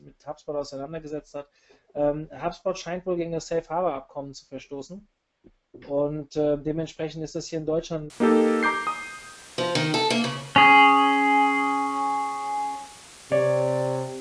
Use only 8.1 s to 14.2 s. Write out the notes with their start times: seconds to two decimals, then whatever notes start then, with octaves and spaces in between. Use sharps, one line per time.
8.20 A#3 D#4 G4 A4
8.63 A#5 D6 G6 C7
8.87 D#6
9.58 F3
9.75 D#3
9.94 A4
10.10 A#3
10.24 C#3
10.56 C#4 G#4
13.32 C3 C#5 D5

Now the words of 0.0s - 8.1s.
mit HubSpot auseinandergesetzt hat. Ähm, HubSpot scheint wohl gegen das Safe Harbor Abkommen zu verstoßen. Und äh, dementsprechend ist das hier in Deutschland ein